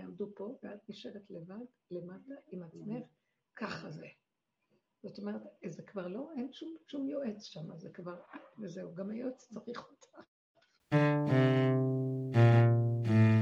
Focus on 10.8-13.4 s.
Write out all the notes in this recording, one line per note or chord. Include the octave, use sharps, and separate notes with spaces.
D3
C3
A#2
A2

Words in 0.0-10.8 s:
יעמדו פה, ואת נשארת לבד, למטה, עם עצמך, ככה זה. זאת אומרת, זה כבר לא, אין שום, שום יועץ שם, זה כבר, וזהו, גם היועץ צריך אותך.